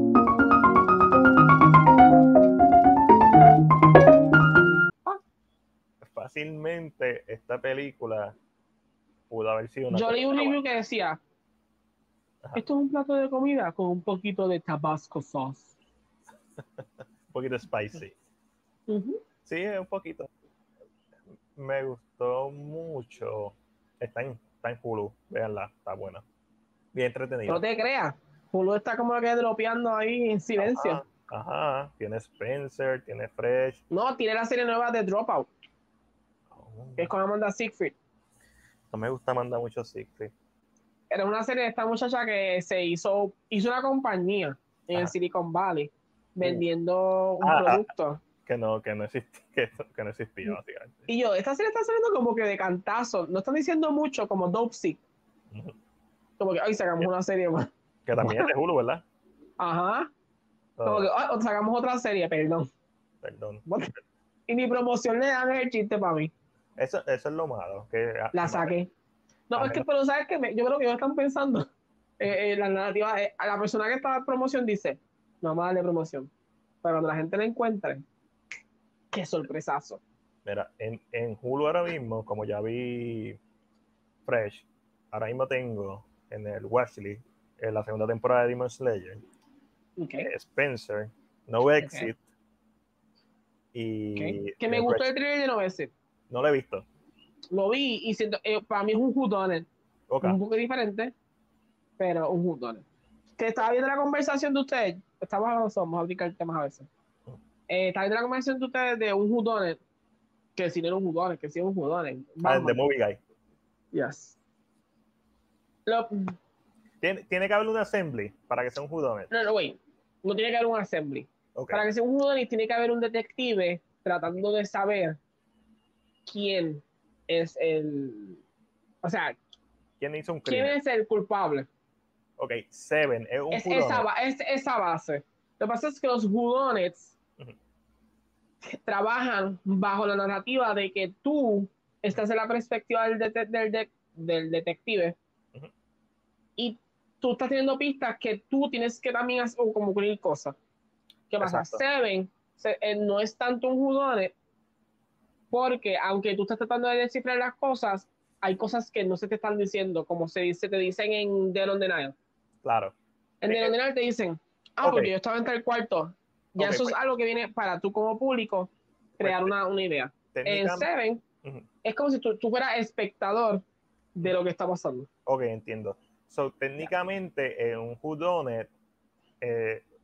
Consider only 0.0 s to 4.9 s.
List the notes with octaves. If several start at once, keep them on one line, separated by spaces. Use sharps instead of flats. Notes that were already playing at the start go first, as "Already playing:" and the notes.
Already playing: A#2 C#4
A#3 D#6
C#6
C#4 F6
D#6
F#3 C6
C#6
F#3 D#6
D#6
C4 D#6
F6
D#3 D#6
C#6
D#3 C#6
C6
C4 A#5
F#5
C4 F5
F#3 D#5
C#4 F5
F5
C#4 F#5
A5
A3 A#5
A5
D#3 F#5
F5
F#5
D#3
C6
D#3 C6
C#5
C#4 D#5
D#3 F6
D#6
F3 F6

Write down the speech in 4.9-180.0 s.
fuck? Fácilmente esta película pudo haber sido una Yo leí un review que decía, Ajá. esto es un plato de comida con un poquito de tabasco sauce. un poquito spicy. Ujú. Sí, un poquito. Me gustó mucho. Está en, está en Hulu, véanla, está buena. Bien entretenida. No te creas, Hulu está como que dropeando ahí en silencio. Ajá, ajá. Tiene Spencer, tiene Fresh. No, tiene la serie nueva de Dropout, Oh, que es con Amanda Siegfried. No me gusta mandar mucho Siegfried. Era una serie de esta muchacha que se hizo, hizo una compañía en el. Silicon Valley vendiendo un Ah, ah. producto. Que no, que no existía, que, que no existía, básicamente. Y yo, esta serie está saliendo como que de cantazo. No están diciendo mucho como Dope Sick. Ujú. Como que, ay, sacamos una serie más. Que también es de Hulu, ¿verdad? Ajá. Como Oh, que, ay, o sacamos otra serie, perdón. perdón. Y ni promoción le dan el chiste para mí. Eso, eso es lo malo. Que, La saqué. No, es que, pero ¿sabes qué? Me- Yo creo que ellos están pensando. eh, eh, la narrativa, eh, a la persona que está en promoción dice, no vamos a darle promoción. Pero cuando la gente la encuentre, qué sorpresazo. Mira, en, en Hulu ahora mismo, como ya vi Fresh, ahora mismo tengo en el Wesley, en la segunda temporada de Demon Slayer, Ok, eh, Spencer, No Exit, y... Que me gustó el trailer de No Exit. No lo he visto. Lo vi y siento, eh, para mí es un whodunit. Ok. un poco diferente, pero un whodunit. Que estaba viendo la conversación de ustedes, estamos vamos a aplicar temas a veces. Eh, estaba viendo la conversación de ustedes de un whodunit, que si no era un whodunit, que si es un whodunit. Ah. The Movie Guy. Yes. Lo- Tiene, tiene que haber un assembly para que sea un whodunit. no, no, wait. No tiene que haber un assembly. Para que sea un whodunit tiene que haber un detective tratando de saber quién es el... O sea, ¿Quién hizo un quién crimen? es el culpable. Ok, Seven es un es esa, es esa base. Lo que pasa es que los whodunits Ujú. trabajan bajo la narrativa de que tú estás en la perspectiva del, dete- del, de- del detective Ujú. y tú estás teniendo pistas que tú tienes que también hacer, como cosas. ¿Qué pasa? Exacto. Seven se- eh, no es tanto un whodunit porque aunque tú estás tratando de descifrar las cosas, hay cosas que no se te están diciendo, como se, dice, te dicen en Dead on the Nile. Claro. En Eh, el Ordinal te dicen, ah, ok. porque yo estaba entre el cuarto. Ya eso pues. es algo que viene para tú como público crear Pues, una, una idea. En Seven es como si tú, tú fueras espectador de lo que está pasando. Ok, entiendo. So, técnicamente, en un whodunit, eh,